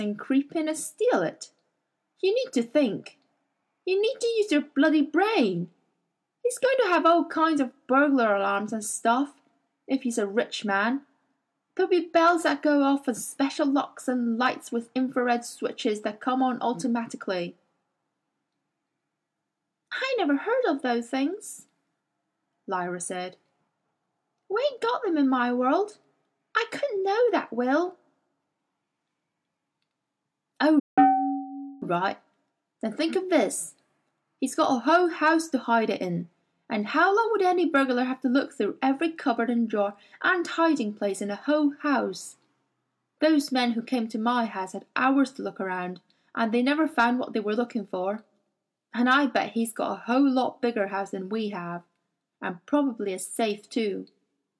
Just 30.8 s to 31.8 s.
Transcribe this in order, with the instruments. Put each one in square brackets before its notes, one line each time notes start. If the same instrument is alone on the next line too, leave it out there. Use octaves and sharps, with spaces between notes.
[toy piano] C#4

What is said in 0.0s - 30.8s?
and creep in and steal it? You need to think. You need to use your bloody brain. He's going to have all kinds of burglar alarms and stuff, if he's a rich man. There'll be bells that go off and special locks and lights with infrared switches that come on automatically. I never heard of those things, Lyra said. We ain't got them in my world. I couldn't know that, Will. Oh,